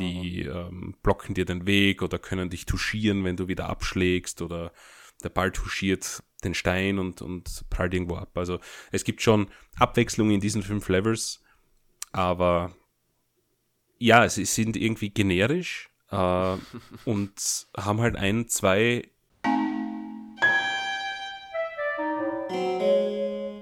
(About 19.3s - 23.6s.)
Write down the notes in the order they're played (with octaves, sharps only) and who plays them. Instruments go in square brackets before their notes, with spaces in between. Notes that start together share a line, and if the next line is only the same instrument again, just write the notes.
[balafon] A3 C4 D#4 F5 G#5 A#5
[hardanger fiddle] G5 [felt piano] G#6
[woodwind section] E5
D5
D#4
A2
[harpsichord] F#3 C4
[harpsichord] G#3 [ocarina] C#5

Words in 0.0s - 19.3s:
die ähm, blocken dir den Weg oder können dich touchieren, wenn du wieder abschlägst oder der Ball touchiert den Stein und, und prallt irgendwo ab. Also es gibt schon Abwechslung in diesen fünf Levels, aber ja, sie sind irgendwie generisch äh, und haben halt ein, zwei